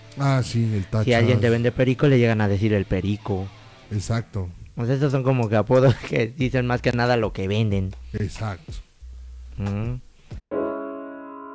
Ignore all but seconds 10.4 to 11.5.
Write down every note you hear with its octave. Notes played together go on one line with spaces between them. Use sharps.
G#3 C#4 E4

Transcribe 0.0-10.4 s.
Ah, sí, el Tachas. Si alguien te vende perico, le llegan a decir el perico. Exacto, sea, estos son como que apodos que dicen más que nada lo que venden. exacto. Mm.